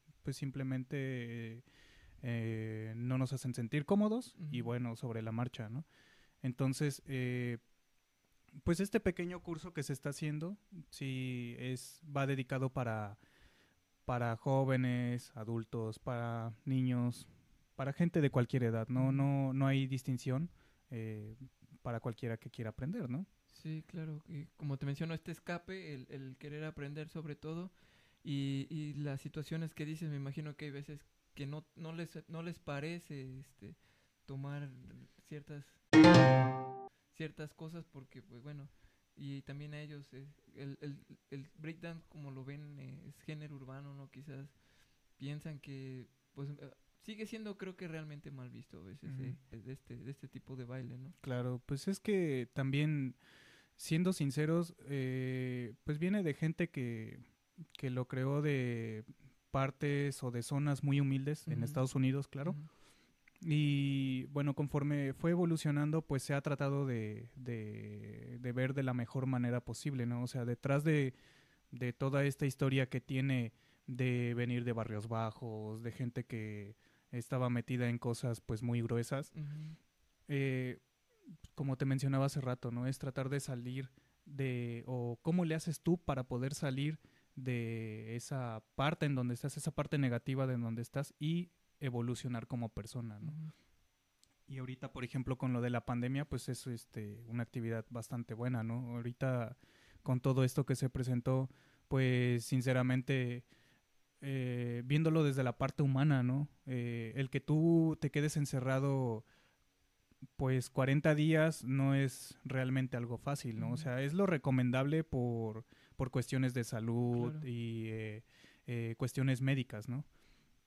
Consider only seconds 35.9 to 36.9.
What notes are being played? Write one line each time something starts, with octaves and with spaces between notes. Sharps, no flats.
D#3
F3
C3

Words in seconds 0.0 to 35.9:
pues simplemente eh, no nos hacen sentir cómodos y bueno, sobre la marcha, ¿no? Entonces, eh, pues este pequeño curso que se está haciendo, sí es, va dedicado para, para jóvenes, adultos, para niños, para gente de cualquier edad, no, no, no hay distinción eh, para cualquiera que quiera aprender, ¿no? Sí, claro. Y como te menciono, este escape, el, el querer aprender sobre todo, y, y, las situaciones que dices, me imagino que hay veces que no, no, les, no les parece este, tomar ciertas,